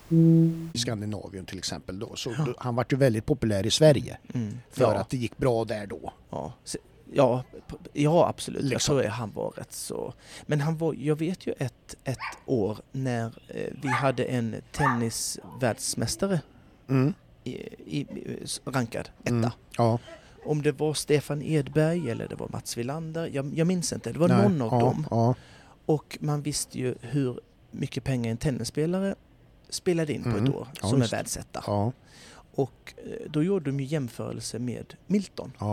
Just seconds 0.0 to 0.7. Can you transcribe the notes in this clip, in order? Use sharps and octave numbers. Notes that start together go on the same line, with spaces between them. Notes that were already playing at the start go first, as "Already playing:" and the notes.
E3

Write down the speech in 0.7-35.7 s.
i Skandinavien till exempel då. Så Ja. då, han vart ju väldigt populär i Sverige mm. för ja, att det gick bra där då. ja. Ja, ja, absolut. Jag Liksom. tror att han var rätt så... Men han var, jag vet ju ett, ett år när eh, vi hade en tennisvärldsmästare Mm. i, i, rankad etta. Mm. Ja, Om det var Stefan Edberg eller det var Mats Wilander, jag, jag minns inte. Det var nej, någon av ja, dem. Ja, Och man visste ju hur mycket pengar en tennisspelare spelade in på Mm. ett år Ja, som är visst. världsetta. Och eh, då gjorde de ju jämförelse med Milton